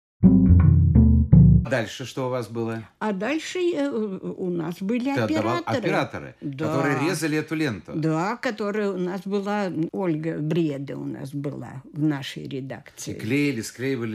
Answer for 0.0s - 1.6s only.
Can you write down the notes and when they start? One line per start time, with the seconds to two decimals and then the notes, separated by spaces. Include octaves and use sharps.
0.23 G#1 F#3 G3 C4
0.47 A1 F2 D4
0.63 F2 B2 D#3
0.94 D#2 B2 A3 B3
1.32 C#2 A#2 D3 F3